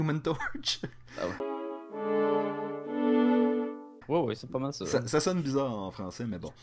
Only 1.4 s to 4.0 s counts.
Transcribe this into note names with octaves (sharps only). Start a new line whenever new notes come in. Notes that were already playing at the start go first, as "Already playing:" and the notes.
Already playing: C#4 E4 G#4
D3 G#3 D4 A4
B3 D4 A4